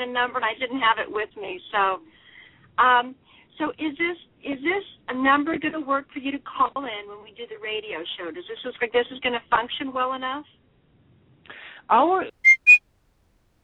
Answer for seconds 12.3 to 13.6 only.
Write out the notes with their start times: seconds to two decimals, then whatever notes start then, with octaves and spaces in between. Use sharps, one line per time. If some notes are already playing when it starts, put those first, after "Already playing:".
12.45 C7
12.67 D#7